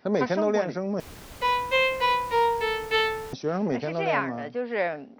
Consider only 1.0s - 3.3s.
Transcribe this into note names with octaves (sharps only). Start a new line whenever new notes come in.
B4
C5
B4
A#4
A4
A4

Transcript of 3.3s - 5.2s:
学生每天都练是这样的，就是